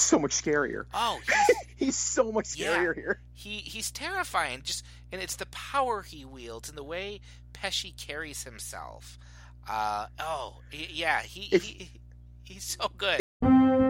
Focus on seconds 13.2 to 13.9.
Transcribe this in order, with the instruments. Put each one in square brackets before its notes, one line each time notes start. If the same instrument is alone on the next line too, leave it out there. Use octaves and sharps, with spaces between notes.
[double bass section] C4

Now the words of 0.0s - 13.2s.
so much scarier. Oh, he's, He's so much Yeah. scarier here. he he's terrifying. Just and it's the power he wields and the way Pesci carries himself. Uh oh, yeah, he, If- he he's so good.